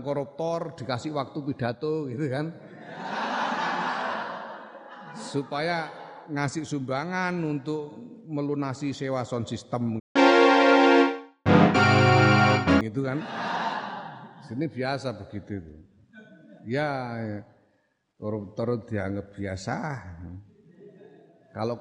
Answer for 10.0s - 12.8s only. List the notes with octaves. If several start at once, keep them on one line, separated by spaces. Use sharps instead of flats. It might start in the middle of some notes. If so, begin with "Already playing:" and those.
C#4 F4 A#4 C5 G5 A5
G2 B2 D3 D#3 F3 G#3
G#2 C3 C4 F#4 F6 D7
F2 E3 G#3 C#4 F6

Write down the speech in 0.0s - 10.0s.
koruptor dikasih waktu pidato gitu kan supaya ngasih sumbangan untuk melunasi sewa sound system